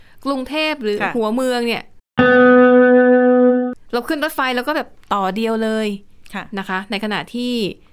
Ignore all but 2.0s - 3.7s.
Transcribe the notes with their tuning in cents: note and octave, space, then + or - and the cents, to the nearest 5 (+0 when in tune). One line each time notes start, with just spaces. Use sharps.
B3 +20